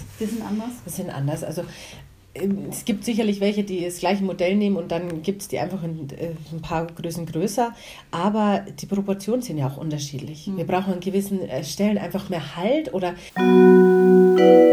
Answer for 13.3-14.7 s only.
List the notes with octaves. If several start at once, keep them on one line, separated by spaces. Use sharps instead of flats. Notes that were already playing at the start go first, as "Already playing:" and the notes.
F#3 B3 F#4
E4 B4 D5 F#5